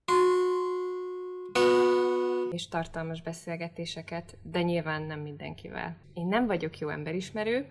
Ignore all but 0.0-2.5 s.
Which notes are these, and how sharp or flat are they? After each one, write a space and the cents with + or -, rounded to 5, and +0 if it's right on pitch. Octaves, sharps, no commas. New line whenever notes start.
F#4 -25 C6 -15
B3 +0 F#4 -35 F#5 -10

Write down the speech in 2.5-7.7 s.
és tartalmas beszélgetéseket, de nyilván nem mindenkivel. Én nem vagyok jó emberismerő,